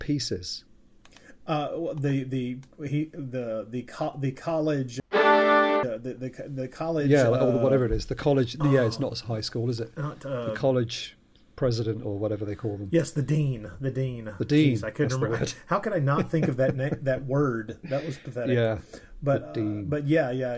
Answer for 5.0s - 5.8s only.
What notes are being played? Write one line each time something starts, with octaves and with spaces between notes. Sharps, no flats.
A3 D4 G4 A4